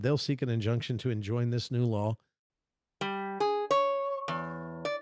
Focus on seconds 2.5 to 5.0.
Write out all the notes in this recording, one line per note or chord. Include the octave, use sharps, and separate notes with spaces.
G3
G#4
C#5
E2
D5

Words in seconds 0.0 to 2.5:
They'll seek an injunction to enjoin this new law